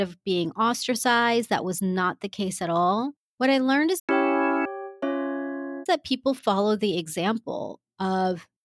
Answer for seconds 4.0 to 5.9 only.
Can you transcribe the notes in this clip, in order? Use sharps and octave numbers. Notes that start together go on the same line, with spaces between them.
C#4 E4 G4 C#5 G5
C#4 F4 C#5 E5